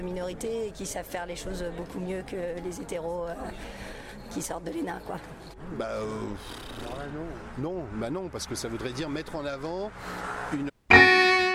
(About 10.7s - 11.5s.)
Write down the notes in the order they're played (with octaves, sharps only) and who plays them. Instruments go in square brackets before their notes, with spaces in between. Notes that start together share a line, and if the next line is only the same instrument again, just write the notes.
[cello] F#4 [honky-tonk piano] A6 A#6 D7